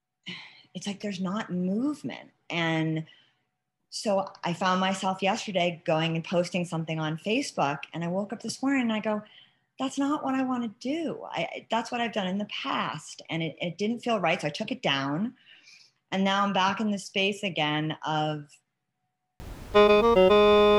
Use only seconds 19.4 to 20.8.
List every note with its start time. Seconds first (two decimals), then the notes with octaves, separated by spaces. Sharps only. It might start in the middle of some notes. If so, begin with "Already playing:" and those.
19.75 G#3
19.88 G#3
20.02 A#3
20.16 F#3
20.30 G#3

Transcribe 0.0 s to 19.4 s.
it's like there's not movement. And so I found myself yesterday going and posting something on Facebook. And I woke up this morning and I go, that's not what I want to do. I, that's what I've done in the past. And it, it didn't feel right. So I took it down. And now I'm back in the space again of